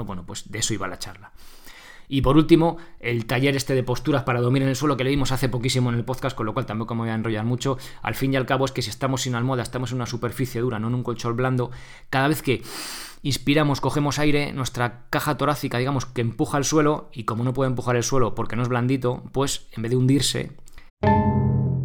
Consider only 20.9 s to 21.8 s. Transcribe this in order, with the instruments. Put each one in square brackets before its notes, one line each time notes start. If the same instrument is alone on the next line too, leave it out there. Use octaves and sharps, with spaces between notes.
[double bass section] F1 [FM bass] G2 [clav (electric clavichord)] G#3 A5